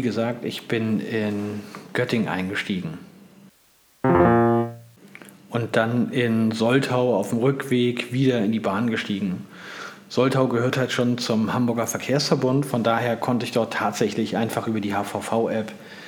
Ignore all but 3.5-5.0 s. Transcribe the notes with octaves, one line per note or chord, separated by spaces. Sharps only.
C3
F3
F2
F3
A#2